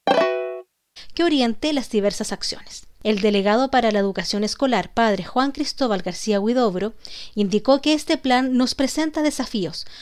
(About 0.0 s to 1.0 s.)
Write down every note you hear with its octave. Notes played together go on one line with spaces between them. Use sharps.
F#4 B4 C5 E5 G5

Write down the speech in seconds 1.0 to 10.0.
que oriente las diversas acciones. El delegado para la educación escolar, padre Juan Cristóbal García Huidobro, indicó que este plan nos presenta desafíos,